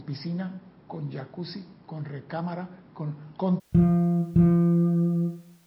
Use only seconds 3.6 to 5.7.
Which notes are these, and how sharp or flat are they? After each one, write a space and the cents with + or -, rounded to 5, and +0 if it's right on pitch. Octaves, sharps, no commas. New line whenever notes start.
F3 -20
F3 -35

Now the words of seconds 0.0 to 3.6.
piscina, con jacuzzi, con recámara, con, con